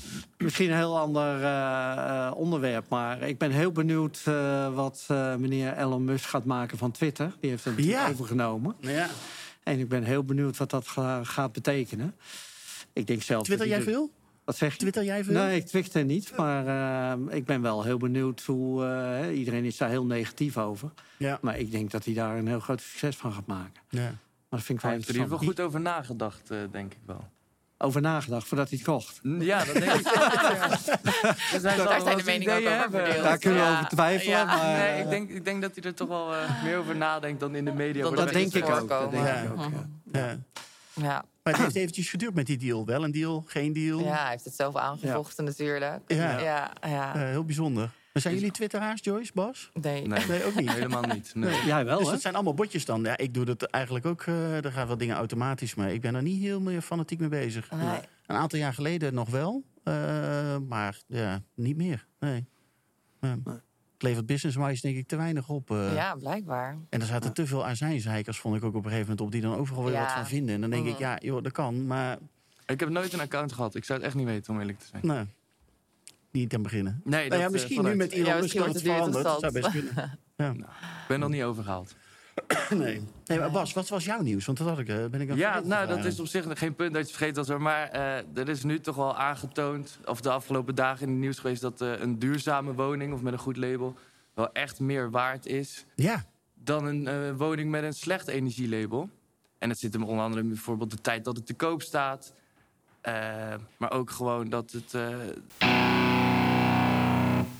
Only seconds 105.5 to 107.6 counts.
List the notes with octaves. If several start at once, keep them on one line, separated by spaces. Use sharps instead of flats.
F#2 B2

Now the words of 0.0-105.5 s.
Misschien een heel ander onderwerp. Maar ik ben heel benieuwd wat meneer Elon Musk gaat maken van Twitter. Die heeft het Ja. overgenomen. Ja. En ik ben heel benieuwd wat dat ga- gaat betekenen. Ik denk zelf. Twitter jij veel? Wat zeg je? Twitter jij veel? Nee, ik twitter niet. Maar eh, ik ben wel heel benieuwd hoe. iedereen is daar heel negatief over. Ja. Maar ik denk dat hij daar een heel groot succes van gaat maken. ja. Maar dat vind ik Hij wel heeft er interessant. geval goed over nagedacht, eh, denk ik wel. Over nagedacht voordat hij het kocht. Ja, dat denk ik. Dus Daar zijn wel de meningen ook over hebben. verdeeld. Daar kunnen we Ja. over twijfelen. Ja. Maar, Nee, ik denk, ik denk dat hij er toch wel eh, meer over nadenkt dan in de media. Dat denk ik ook. Dat voorkomen. denk Ja. ik ook ja. Ja. Ja. Maar het heeft eventjes geduurd met die deal. Wel een deal, geen deal. ja, hij heeft het zelf aangevochten natuurlijk. Ja. ja, ja. Eh, heel bijzonder. Maar zijn jullie twitteraars, Joyce, Bas? Nee. Nee, Nee, ook niet. helemaal niet. Nee. Jij wel, dus hè? dat zijn allemaal botjes dan. Ja, ik doe dat eigenlijk ook. eh er gaan wel dingen automatisch, maar ik ben er niet heel meer fanatiek mee bezig. Nee. Een aantal jaar geleden nog wel, eh, maar ja, niet meer. Nee. Ja. Het levert business-wise denk ik te weinig op. eh. Ja, blijkbaar. En er zaten te veel azijnzeikers, vond ik ook op een gegeven moment op, die dan overal weer Ja. wat van vinden. En dan denk ik, Mhm. ja, joh, dat kan, maar Ik heb nooit een account gehad. Ik zou het echt niet weten, om eerlijk te zijn. nou, niet aan beginnen. Nee, Nou ja, dat, misschien eh, nu vooruit. met Elon Ja, Musk dat misschien het. Dat zou best kunnen. Ik ben nog niet overgehaald. Nee. nee, maar Bas, wat was jouw nieuws? Want dat had ik, eh, ben ik aan het Ja, nou, dat is op zich geen punt dat je vergeten was. hoor. Maar eh, er is nu toch wel aangetoond, of de afgelopen dagen in het nieuws geweest... dat eh, een duurzame woning of met een goed label wel echt meer waard is... Ja, dan een eh, woning met een slecht energielabel. En dat zit hem onder andere in bijvoorbeeld de tijd dat het te koop staat. Eh, maar ook gewoon dat het...